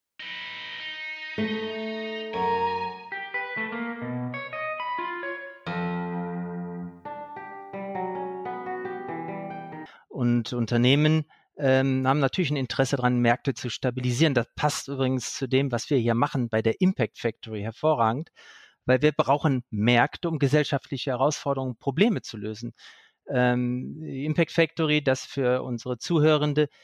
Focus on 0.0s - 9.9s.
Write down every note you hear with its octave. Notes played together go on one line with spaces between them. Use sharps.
D#4 B4
D#4
A3
F#2 G#5 A#5
G4
B4
A3
A#3
B2
C#5
D#5
B5
F4
C#5
F2
D4
G4
G3
F#3
C#4
B3
F#4
G4
E3
G3
G5
D#3